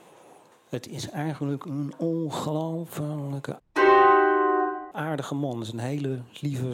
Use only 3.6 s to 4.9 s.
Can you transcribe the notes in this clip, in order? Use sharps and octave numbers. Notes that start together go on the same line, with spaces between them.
D#4 F#4 G4 C5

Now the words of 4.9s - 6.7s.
aardige man. Het is een hele lieve,